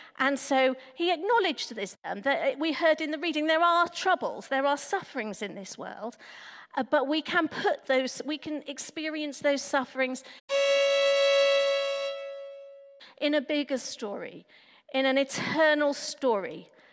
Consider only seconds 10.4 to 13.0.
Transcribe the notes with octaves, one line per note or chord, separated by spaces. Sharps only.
C#5 E5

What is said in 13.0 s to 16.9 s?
in a bigger story, in an eternal story